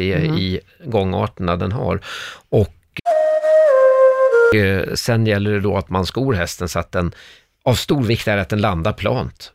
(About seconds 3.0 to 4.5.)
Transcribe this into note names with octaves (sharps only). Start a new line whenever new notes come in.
F5
D#5
D#5
C5
A#4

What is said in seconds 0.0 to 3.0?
i, i gångarterna den har. Och